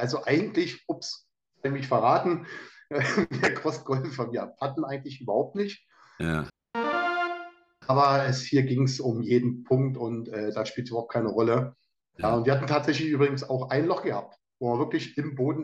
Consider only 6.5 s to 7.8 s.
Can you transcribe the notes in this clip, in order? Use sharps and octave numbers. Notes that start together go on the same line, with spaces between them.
A#3
D4
F4